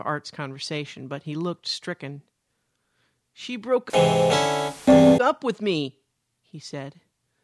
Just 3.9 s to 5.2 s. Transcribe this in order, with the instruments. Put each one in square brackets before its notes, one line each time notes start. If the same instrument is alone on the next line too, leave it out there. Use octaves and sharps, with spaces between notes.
[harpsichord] G#2 C3 E3
D3 C#4 E4
[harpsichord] E2 G2 [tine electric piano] C4 D5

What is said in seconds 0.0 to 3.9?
Art's conversation, but he looked stricken. She broke